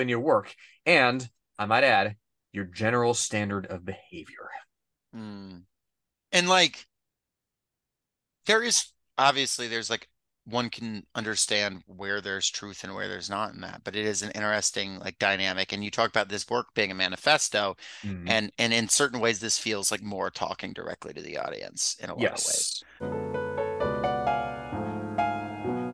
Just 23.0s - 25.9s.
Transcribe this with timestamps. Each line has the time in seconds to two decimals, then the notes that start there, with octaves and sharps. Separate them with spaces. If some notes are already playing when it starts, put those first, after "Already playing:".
Already playing: F#2 D3 F3 G#3 B3 B4
23.12 A4
23.34 B4
23.57 A4 C#5
23.80 C#2 B2 G#3 B4 D5
24.03 D5 F#5
24.27 F5 G#5
24.72 G#2 F3 A3
25.18 F5 G#5
25.64 B2 F#3 B3